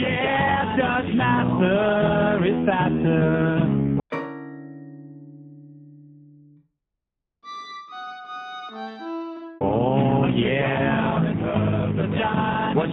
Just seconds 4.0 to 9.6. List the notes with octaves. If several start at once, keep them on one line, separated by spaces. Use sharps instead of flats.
D3 C#4 E4 A#4 D5
D6 B6
F#5 D#6
F#5 D#6
A3 G5
E4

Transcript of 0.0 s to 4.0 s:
yeah, Dutch master is faster.